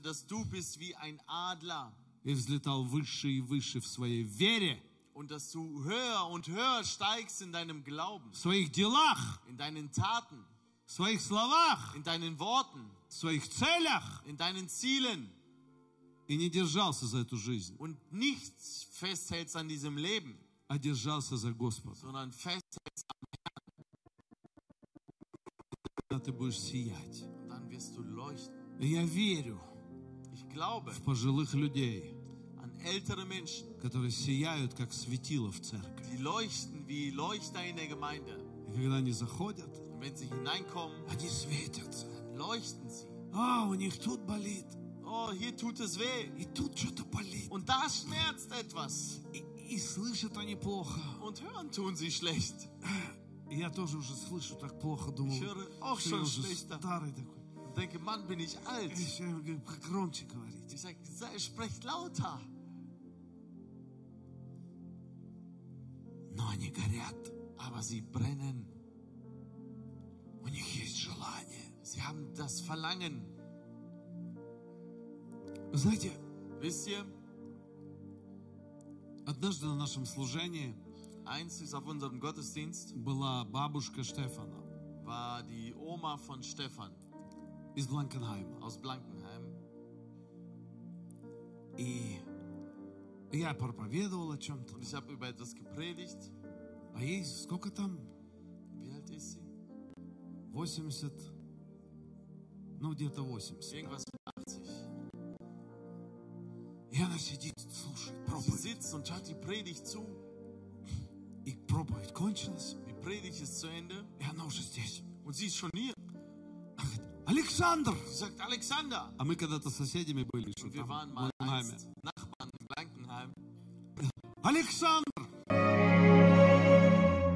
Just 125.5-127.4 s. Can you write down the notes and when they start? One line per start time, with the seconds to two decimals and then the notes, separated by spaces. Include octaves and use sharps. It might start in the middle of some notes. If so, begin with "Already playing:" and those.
Already playing: G#2 F3 C#4 D#5
125.80 G#4
126.22 C#5
127.05 F2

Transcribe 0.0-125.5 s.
dass du bist wie ein Adler и взлетал выше и выше в своей вере, und dass du höher und höher steigst in deinem Glauben, в своих делах, in deinen Taten, в своих словах, in deinen Worten, в своих целях in deinen Zielen и не держался за эту жизнь, und nichts festhältst an diesem Leben, а держался за Господа. sondern festhältst Тогда ты будешь сиять. я верю Ich glaube в пожилых людей, an ältere Menschen, которые сияют, как светило в церкви. die leuchten wie Leuchter in der Gemeinde. И когда они заходят, Und wenn sie hineinkommen, они светятся. leuchten sie. А, у них тут болит, Oh, hier tut es weh. и тут что-то болит. Und da schmerzt etwas. И, и слышат они плохо. Und hören tun sie schlecht. И я тоже уже слышу так плохо, думаю, Ich höre auch что я schon уже schlechter. старый такой. Ich denke, Mann, bin ich alt. Я говорю, громче говорите. Ich sage, sei, sprecht lauter. Но они горят. Aber sie brennen. У них есть желание. Sie haben das Verlangen. Знаете, Wisst ihr, однажды на нашем служении eins ist auf unserem Gottesdienst, была бабушка Штефана war die Oma von Stefan из Бланкенхайма. aus Blankenheim. И я проповедовал о чем-то. Und ich habe über etwas gepredigt. А ей сколько там? Wie alt ist sie? 80, ну где-то 80. Irgendwas mit 80. И она сидит, слушает Sie проповедь. sitzt und hört die Predigt zu. Проповедь кончилась, Die Predigt ist zu Ende и она уже здесь. und sie ist schon hier. Александр! Sagt, Alexander. А мы когда-то соседями были, что wir waren mal einst Nachbarn in Blankenheim. Александр!